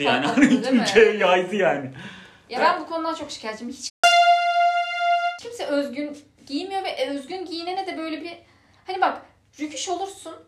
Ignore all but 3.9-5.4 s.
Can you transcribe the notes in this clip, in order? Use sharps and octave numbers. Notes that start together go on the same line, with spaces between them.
F5